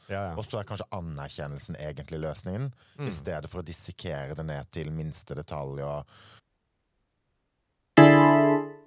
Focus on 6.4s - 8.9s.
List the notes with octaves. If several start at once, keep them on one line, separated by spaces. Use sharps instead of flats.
D3 E4 G#4 A5 B5 C6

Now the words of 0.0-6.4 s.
Ja, ja. Og så er kanskje anerkjennelsen egentlig løsningen, i stedet for å dissekere det ned til minste detalj og